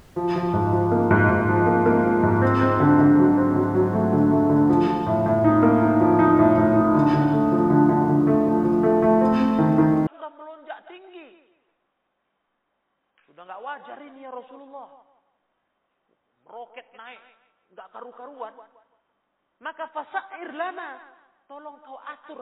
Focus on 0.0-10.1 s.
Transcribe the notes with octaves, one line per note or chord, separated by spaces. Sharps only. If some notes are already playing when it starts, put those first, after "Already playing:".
F3
F3
G#2
F3
A#3
G#2
G#2
F3
A#3
A#3
F3
G#2
C4
C4
D3
D3
F#3
C4
F#3
F#3
A3
D3
A3
D3
F3
F3
A2
A2
D#4
A#3
D#4
F3
D#4
A2
A2
D#4
D3
D3
A3
F3
D3
D3
D3
A3
F3
F3
A3
A3
C4
C4
D#3
D#3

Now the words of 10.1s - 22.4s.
sudah melonjak tinggi. Sudah nggak wajar ini ya Rasulullah. Roket naik. nggak karu-karuan. Maka fasa'ir lana. Tolong kau atur